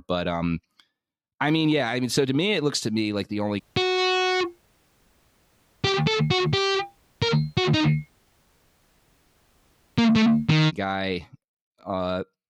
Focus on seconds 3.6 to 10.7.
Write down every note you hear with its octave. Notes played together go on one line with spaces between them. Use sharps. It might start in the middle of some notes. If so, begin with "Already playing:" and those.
F#4
G4
A4
F#4
G4
A#4
F#4
D#4
A#3
A3
D#3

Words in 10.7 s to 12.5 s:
guy uh